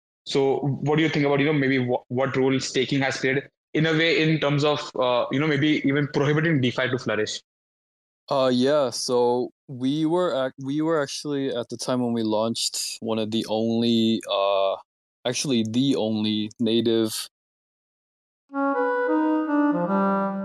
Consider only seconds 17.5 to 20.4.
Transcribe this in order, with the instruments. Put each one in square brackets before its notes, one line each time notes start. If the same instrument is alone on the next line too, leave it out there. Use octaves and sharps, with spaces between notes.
[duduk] C#4
B4
D#4
D4
F3
G3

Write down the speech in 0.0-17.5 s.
So, what do you think about you know maybe w- what role staking has played in a way in terms of uh, you know maybe even prohibiting DeFi to flourish? Uh, yeah. So we were we were actually at the time when we launched one of the only uh actually the only native